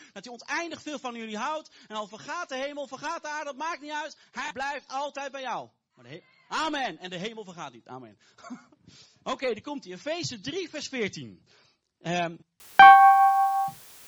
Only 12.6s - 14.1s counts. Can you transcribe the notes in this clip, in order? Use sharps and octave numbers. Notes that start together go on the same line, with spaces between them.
G5 C#6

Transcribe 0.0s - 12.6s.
Dat hij oneindig veel van jullie houdt. En al vergaat de hemel, vergaat de aarde, dat maakt niet uit. Hij blijft altijd bij jou. Amen. En de hemel vergaat niet. Amen. Oké, okay, komt hij. Efeze 3 vers 14. Um,